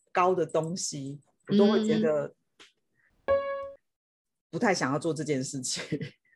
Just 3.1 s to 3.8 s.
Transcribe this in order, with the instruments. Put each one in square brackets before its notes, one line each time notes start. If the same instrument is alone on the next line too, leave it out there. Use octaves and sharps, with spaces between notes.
[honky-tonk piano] C#5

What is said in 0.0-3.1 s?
高的东西，我都会觉嗯得